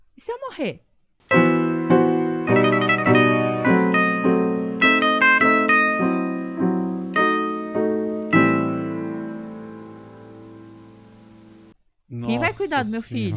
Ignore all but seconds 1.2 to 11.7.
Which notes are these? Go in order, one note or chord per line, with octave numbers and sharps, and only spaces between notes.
E3 B3 F#4 C5 E5
E3 B3 F#4 C5
B2 G3 D#4 D#5
E5
D#5
E5
D#5
E5
D#5
B2 G3 D#4 E5
D#5
F#3 A3 C4 B4
D#5
F#3 A3 C4
A3 C4 D#4 E5
D#5
C5
A3 C4 D#4 E5
D#5
F#3 C4 E4
F#3 C4 E4
A3 D#4 F#4 D#5
A3 D#4 F#4
A2 E3 G3 C4 E5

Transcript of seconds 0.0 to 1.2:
E se eu morrer?